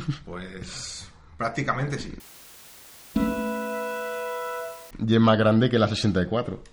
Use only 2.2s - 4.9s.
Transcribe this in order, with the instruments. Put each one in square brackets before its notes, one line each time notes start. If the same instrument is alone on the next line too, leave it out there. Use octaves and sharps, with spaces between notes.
[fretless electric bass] A3 C#4 [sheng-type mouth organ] B4 E5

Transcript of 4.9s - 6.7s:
y es más grande que la 64.